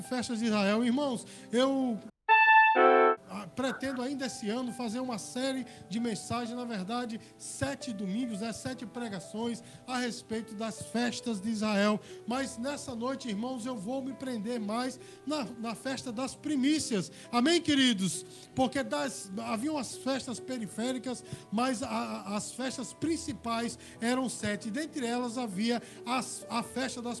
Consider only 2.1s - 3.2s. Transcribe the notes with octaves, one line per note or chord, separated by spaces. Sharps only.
A5
C4 E4 F#4 A4